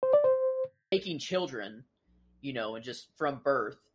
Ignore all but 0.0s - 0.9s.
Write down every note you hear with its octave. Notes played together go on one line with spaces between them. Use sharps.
C5
D5
C5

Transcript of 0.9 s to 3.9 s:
of taking children, you know, and just from birth